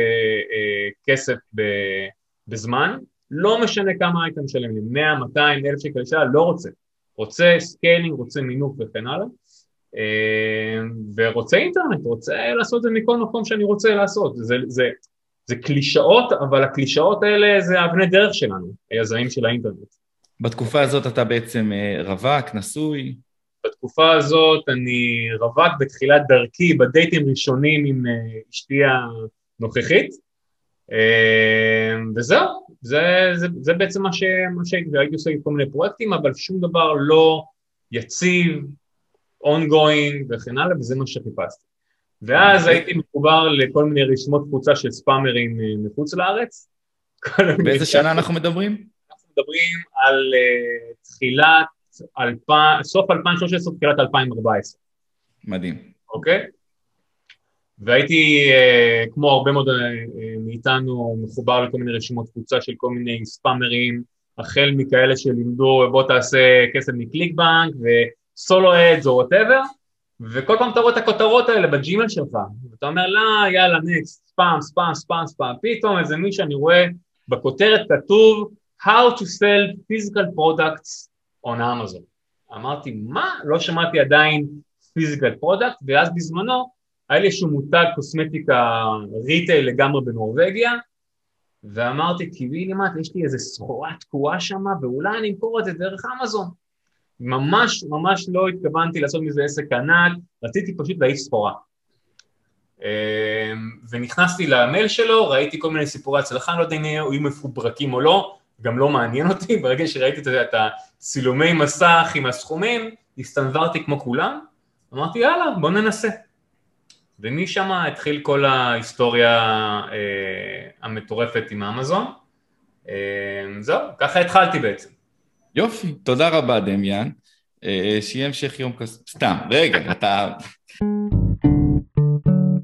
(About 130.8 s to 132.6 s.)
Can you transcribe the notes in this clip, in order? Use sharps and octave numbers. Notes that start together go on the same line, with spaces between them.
G#3
G#1 F#2
D1 C2 D3 D4
D3
D3 F#3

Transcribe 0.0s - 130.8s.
אה, כסף בזמן, לא משנה כמה היית משלם לי, 100, 200, אלף שקל לשעה, לא רוצה. רוצה scaling, רוצה מינוף וכן הלאה, אה, ורוצה אינטרנט, רוצה לעשות את זה מכל מקום שאני רוצה לעשות. זה, זה, זה קלישאות, אבל הקלישאות האלה זה אבני דרך שלנו, היזמים של האינטרנט. בתקופה הזאת אתה בעצם אה, רווק, נשוי? בתקופה הזאת אני רווק בתחילת דרכי בדייטים ראשונים עם אה, אשתי הנוכחית. אה, וזהו, זה, זה, זה בעצם מה, שהייתי, עושה כל מיני פרויקטים אבל שום דבר לא יציב, ongoing וכן הלאה וזה מה שחיפשתי. ואז הייתי מחובר לכל מיני רשימות קבוצה של ספאמרים אה, מחוץ לארץ. באיזה שנה אנחנו מדברים? אנחנו מדברים על uh, תחילת סוף 2013, תחילת 2014. מדהים. אוקיי? והייתי, אה, כמו הרבה מאוד מאיתנו, מחובר לכל מיני רשימות קבוצה של כל מיני ספאמרים, החל מכאלה שלימדו בוא תעשה כסף מ ClickBank ו solo ads או whatever, וכל פעם אתה רואה את הכותרות האלה ב Gmail שלך, ואתה אומר לה יאללה next, ספאם, ספאם, ספאם, ספאם, פתאום איזה מייל שאני רואה בכותרת כתוב How to sell physical products on Amazon. אמרתי, מה? לא שמעתי עדיין physical product, ואז בזמנו היה לי איזשהו מותג קוסמטיקה retail לגמרי בנורבגיה, ואמרתי, קיבינימט, יש לי איזה סחורה תקועה שם, ואולי אני אמכור את זה דרך אמזון. ממש ממש לא התכוונתי לעשות מזה עסק ענק, רציתי פשוט להעיף סחורה. אמ, ונכנסתי למייל שלו, ראיתי כל מיני סיפורי הצלחה, לא יודע אם היו מפוברקים או לא, גם לא מעניין אותי, ברגע שראיתי את הצילומי מסך עם הסכומים, הסתנוורתי כמו כולם, אמרתי יאללה בוא ננסה. ומשם התחיל כל ההיסטוריה אה, המטורפת עם אמזון. אה, זהו, ככה התחלתי בעצם. יופי, תודה רבה דמיאן. אה, שיהיה המשך יום כזה, סתם, רגע, אתה...